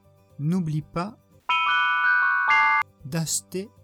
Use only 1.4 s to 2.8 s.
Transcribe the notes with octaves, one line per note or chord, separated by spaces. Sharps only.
B5 E6 C#7 D#7 F7 G7
D6 F#6 G7
F#6 G6
C#6
A5 D6 G#6 C7 F7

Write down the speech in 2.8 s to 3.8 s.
d'acheter